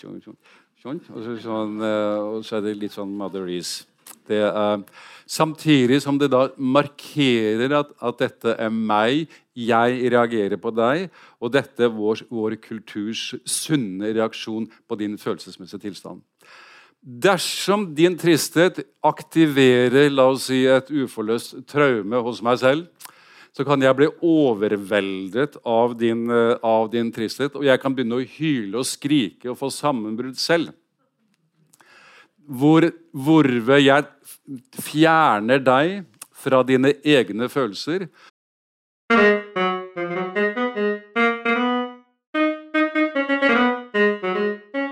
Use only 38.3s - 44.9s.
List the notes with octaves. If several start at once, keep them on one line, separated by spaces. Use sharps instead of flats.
A#3
G#3
F#3
F3
F3
F#3
G#3
B3
G#3
A#3
A#3
B3
D#4
D#4
D#4
C#4
C#4
C#4
A#3
B3
G#3
F#3
G#3
C#4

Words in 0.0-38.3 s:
Sånn, og, sånn, og så er det litt sånn Mother Reece. Er, samtidig som det da markerer at, at, dette er meg, jeg reagerer på deg, og dette er vår, vår kulturs sunne reaksjon på din følelsesmessige tilstand. Dersom din tristhet aktiverer la oss si, et uforløst traume hos meg selv, så kan jeg bli overveldet av din, av din tristhet, og jeg kan begynne å hyle og skrike og få sammenbrudd selv hvor, hvorved jeg fjerner deg fra dine egne følelser,